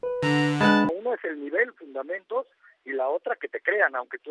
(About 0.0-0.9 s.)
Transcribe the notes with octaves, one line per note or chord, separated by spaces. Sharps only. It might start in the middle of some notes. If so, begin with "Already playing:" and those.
B4
D3 A#5
G#3 D4 B4 F#5 A5 B5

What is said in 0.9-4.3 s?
Uno es el nivel, fundamentos, y la otra que te crean, aunque tú